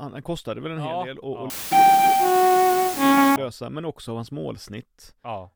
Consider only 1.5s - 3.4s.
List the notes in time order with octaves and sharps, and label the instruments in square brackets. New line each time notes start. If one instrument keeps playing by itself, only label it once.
[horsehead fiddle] G5
F#4
C#4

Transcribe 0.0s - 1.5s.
han kostade väl en ja, hel del att ja.